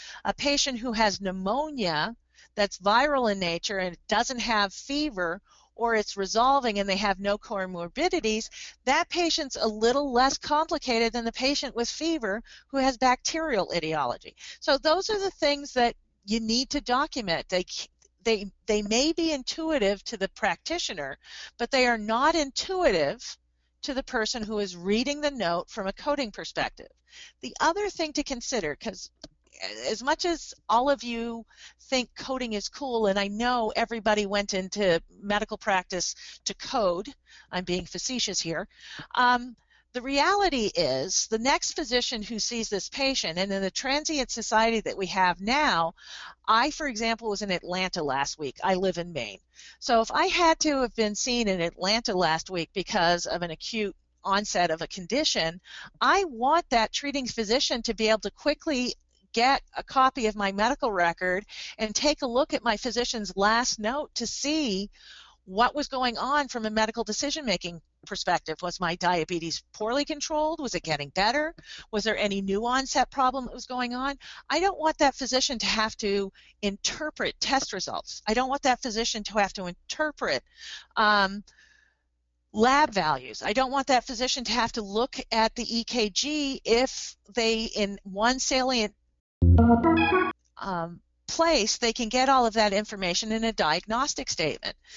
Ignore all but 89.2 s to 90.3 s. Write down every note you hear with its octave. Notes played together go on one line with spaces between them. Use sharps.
F2
A#3
E4
G#5
F#4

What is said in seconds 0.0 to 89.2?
A patient who has pneumonia that's viral in nature and doesn't have fever or it's resolving and they have no comorbidities, that patient's a little less complicated than the patient with fever who has bacterial etiology. So those are the things that you need to document. They they they may be intuitive to the practitioner, but they are not intuitive to the person who is reading the note from a coding perspective. The other thing to consider, because as much as all of you think coding is cool, and I know everybody went into medical practice to code, I'm being facetious here. Um, the reality is the next physician who sees this patient, and in the transient society that we have now, I, for example, was in Atlanta last week. I live in Maine. So if I had to have been seen in Atlanta last week because of an acute onset of a condition, I want that treating physician to be able to quickly get a copy of my medical record and take a look at my physician's last note to see what was going on from a medical decision making perspective. Was my diabetes poorly controlled? Was it getting better? Was there any new onset problem that was going on? I don't want that physician to have to interpret test results. I don't want that physician to have to interpret um, lab values. I don't want that physician to have to look at the EKG if they, in one salient